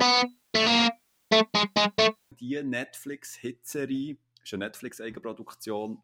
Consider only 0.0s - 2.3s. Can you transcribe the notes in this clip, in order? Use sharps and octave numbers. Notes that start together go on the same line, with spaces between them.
B3
A3
A#3
A3
G#3
G#3
A3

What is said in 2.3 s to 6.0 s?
die Netflix-Hitzerie, ist eine Netflix-Eigenproduktion,